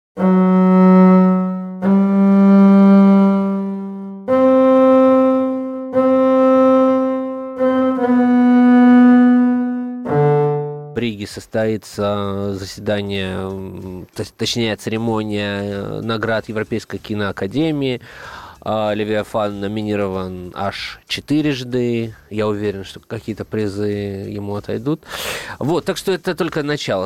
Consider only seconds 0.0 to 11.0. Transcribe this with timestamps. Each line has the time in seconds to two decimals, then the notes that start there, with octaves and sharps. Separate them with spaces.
0.18 F#3
1.83 G3
4.29 C4
5.95 C4
7.59 C4
8.00 B3
10.06 D3